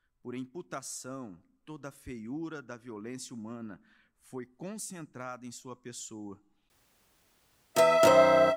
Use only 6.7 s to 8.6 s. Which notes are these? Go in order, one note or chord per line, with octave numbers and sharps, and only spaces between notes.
E2 B4 E5
F#2 D#3 C5